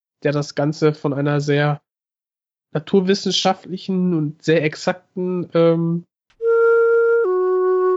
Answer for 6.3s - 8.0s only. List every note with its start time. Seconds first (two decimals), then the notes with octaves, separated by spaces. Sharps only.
6.42 A#4
7.25 F#4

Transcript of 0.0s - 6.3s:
der das Ganze von einer sehr naturwissenschaftlichen und sehr exakten ähm,